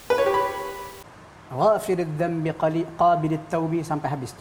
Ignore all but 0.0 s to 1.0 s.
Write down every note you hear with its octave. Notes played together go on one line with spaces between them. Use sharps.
B4
C#5
G4
B5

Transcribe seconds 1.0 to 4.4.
Ghafir dzambi qabil taubi sampai habis.